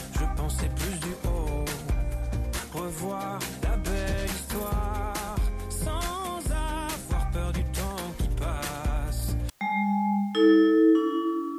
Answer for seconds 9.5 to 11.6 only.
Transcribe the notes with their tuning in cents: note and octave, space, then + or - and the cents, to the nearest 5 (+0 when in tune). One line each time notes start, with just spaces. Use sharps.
G3 +45 G#5 +35
E4 -40 A4 +0
C#4 +45 E4 +10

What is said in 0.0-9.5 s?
je pensais plus du haut. Revoir la belle histoire sans avoir peur du temps qui passe